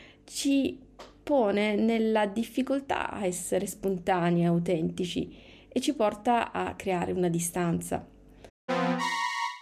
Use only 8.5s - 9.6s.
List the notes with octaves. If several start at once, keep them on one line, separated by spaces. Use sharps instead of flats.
F3 B3 C4
A#5 B5 C#6 A#6 C7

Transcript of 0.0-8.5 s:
ci pone nella difficoltà a essere spontanei, autentici e ci porta a creare una distanza.